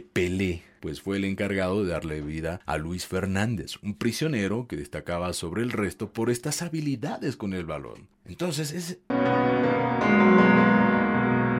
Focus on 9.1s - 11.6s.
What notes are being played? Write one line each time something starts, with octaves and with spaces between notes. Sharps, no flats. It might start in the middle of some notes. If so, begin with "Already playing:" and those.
Already playing: B1 B2 A#3 B3 C#4
B1 B3
B2 A#3
B1 G#3
F#3
B2 G#3
A#3
B1
B2